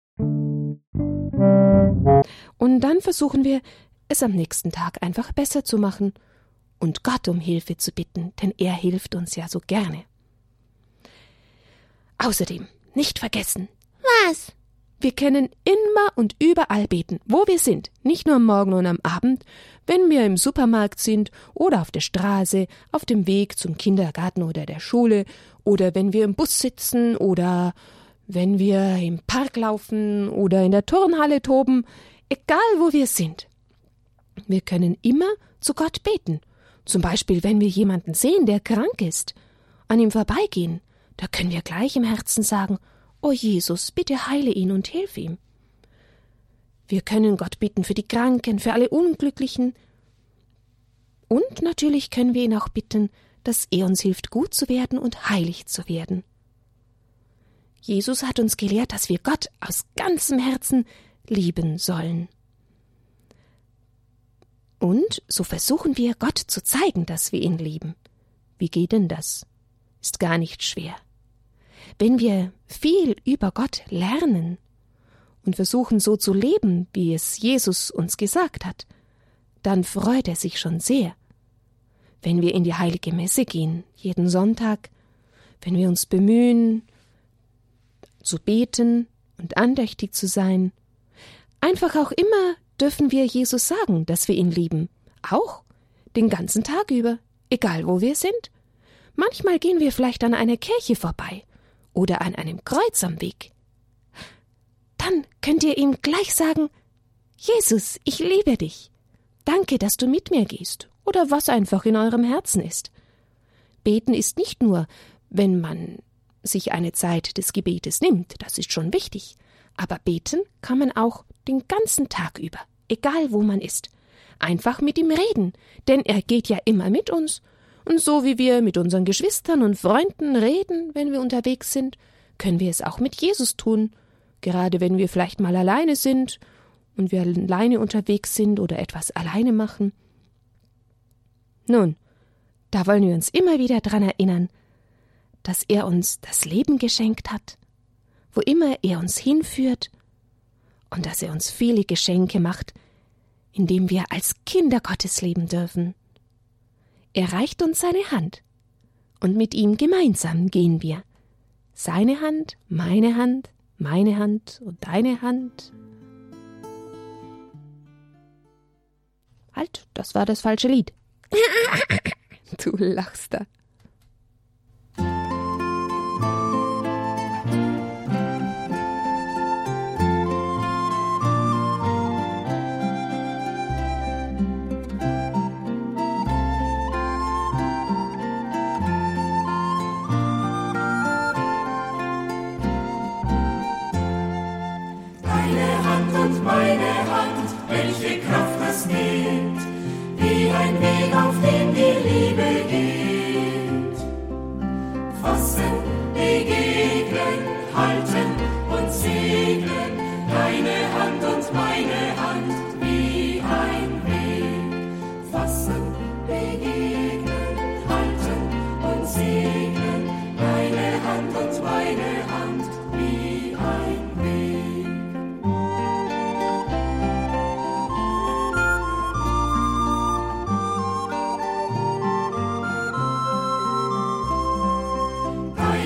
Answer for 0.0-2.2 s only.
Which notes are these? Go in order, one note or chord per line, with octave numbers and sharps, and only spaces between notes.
D3 A3
G1 D4
C3 G3 C#4
A#1 F#2 C3
C#3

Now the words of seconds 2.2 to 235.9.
Und dann versuchen wir, es am nächsten Tag einfach besser zu machen und Gott um Hilfe zu bitten, denn er hilft uns ja so gerne. Außerdem, nicht vergessen. Was? Wir können immer und überall beten, wo wir sind, nicht nur am Morgen und am Abend, wenn wir im Supermarkt sind oder auf der Straße, auf dem Weg zum Kindergarten oder der Schule oder wenn wir im Bus sitzen oder wenn wir im Park laufen oder in der Turnhalle toben, egal wo wir sind. Wir können immer zu Gott beten. Zum Beispiel, wenn wir jemanden sehen, der krank ist, an ihm vorbeigehen, da können wir gleich im Herzen sagen, O Jesus, bitte heile ihn und hilf ihm. Wir können Gott bitten für die Kranken, für alle Unglücklichen. Und natürlich können wir ihn auch bitten, dass er uns hilft, gut zu werden und heilig zu werden. Jesus hat uns gelehrt, dass wir Gott aus ganzem Herzen lieben sollen. Und so versuchen wir, Gott zu zeigen, dass wir ihn lieben. Wie geht denn das? Ist gar nicht schwer. Wenn wir viel über Gott lernen und versuchen so zu leben, wie es Jesus uns gesagt hat, dann freut er sich schon sehr. Wenn wir in die heilige Messe gehen, jeden Sonntag, wenn wir uns bemühen, zu beten und andächtig zu sein, einfach auch immer dürfen wir Jesus sagen, dass wir ihn lieben, auch den ganzen Tag über, egal wo wir sind. Manchmal gehen wir vielleicht an einer Kirche vorbei oder an einem Kreuz am Weg, dann könnt ihr ihm gleich sagen Jesus, ich liebe dich. Danke, dass du mit mir gehst, oder was einfach in eurem Herzen ist. Beten ist nicht nur, wenn man sich eine Zeit des Gebetes nimmt, das ist schon wichtig, aber beten kann man auch den ganzen Tag über, egal wo man ist. Einfach mit ihm reden, denn er geht ja immer mit uns und so wie wir mit unseren Geschwistern und Freunden reden, wenn wir unterwegs sind, können wir es auch mit Jesus tun, gerade wenn wir vielleicht mal alleine sind und wir alleine unterwegs sind oder etwas alleine machen. Nun, da wollen wir uns immer wieder dran erinnern, dass er uns das Leben geschenkt hat, wo immer er uns hinführt, und dass er uns viele Geschenke macht, indem wir als Kinder Gottes leben dürfen. Er reicht uns seine Hand, und mit ihm gemeinsam gehen wir. Seine Hand, meine Hand, meine Hand und deine Hand. Halt, das war das falsche Lied. du lachst da. Auf dem